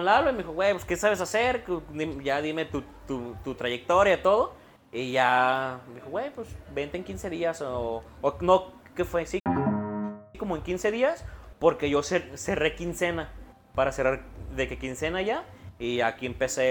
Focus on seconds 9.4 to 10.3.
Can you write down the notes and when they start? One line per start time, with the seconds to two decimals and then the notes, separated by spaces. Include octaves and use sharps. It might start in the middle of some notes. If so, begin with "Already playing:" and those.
9.46 F2
9.56 C#3
9.66 G#2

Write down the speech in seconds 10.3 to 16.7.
como en 15 días, porque yo cer- cerré quincena para cerrar de que quincena ya. Y aquí empecé